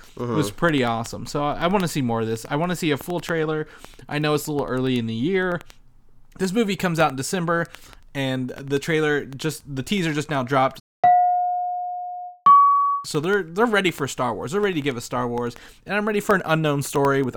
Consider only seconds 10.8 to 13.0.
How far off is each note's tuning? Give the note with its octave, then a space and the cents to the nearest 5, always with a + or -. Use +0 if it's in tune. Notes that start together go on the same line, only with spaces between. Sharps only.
F5 +45
C#6 +35